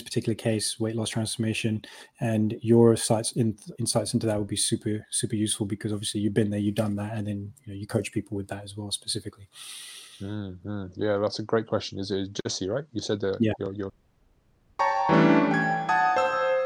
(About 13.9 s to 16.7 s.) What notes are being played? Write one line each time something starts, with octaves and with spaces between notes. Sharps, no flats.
C#5 G5 A5 A#5 C#6
E3 G3 A3 C#4 D4
G5 G#6
F#5 A5 D#6 G#6
C5 E6